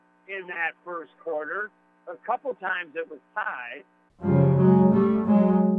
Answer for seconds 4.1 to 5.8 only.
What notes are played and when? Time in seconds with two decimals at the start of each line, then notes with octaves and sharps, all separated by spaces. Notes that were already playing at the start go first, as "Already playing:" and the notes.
4.22 F#2 C#3 F3 G3
4.56 F#3 G#3
4.91 G3 A3
5.25 F#3 G#3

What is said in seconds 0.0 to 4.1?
in that first quarter. A couple times it was tied,